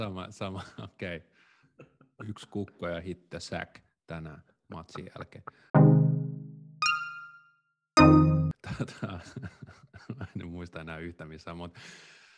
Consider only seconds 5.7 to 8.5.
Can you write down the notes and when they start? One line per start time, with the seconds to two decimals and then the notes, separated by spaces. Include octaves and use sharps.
5.74 C3 D#3 G#3 C4
6.82 D#6
6.86 F6
7.97 F2 D#3 C4 D#4 D#6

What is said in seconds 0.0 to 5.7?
sama, sama okei. Okay. Yksi kukko ja hitte sack tänään matsin jälkeen.